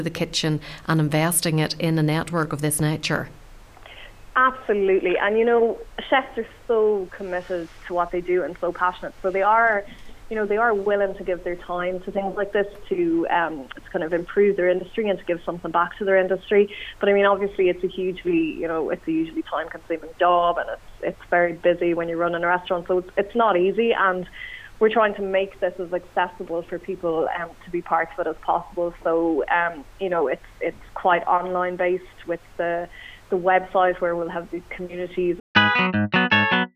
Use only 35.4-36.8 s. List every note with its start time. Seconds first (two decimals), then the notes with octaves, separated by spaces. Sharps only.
35.56 G#2 G#4 B4
35.75 F#3 B3
35.94 G#2
36.14 F#3 B3
36.32 G#2 A4 C#5
36.51 F#3 B3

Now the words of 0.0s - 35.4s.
of the kitchen and investing it in a network of this nature. Absolutely. And you know, chefs are so committed to what they do and so passionate. So they are you know, they are willing to give their time to things like this to, um, to kind of improve their industry and to give something back to their industry. But I mean, obviously, it's a hugely, you know, it's a hugely time-consuming job, and it's it's very busy when you're running a restaurant, so it's, it's not easy. And we're trying to make this as accessible for people um, to be part of it as possible. So um, you know, it's it's quite online based with the the website where we'll have these communities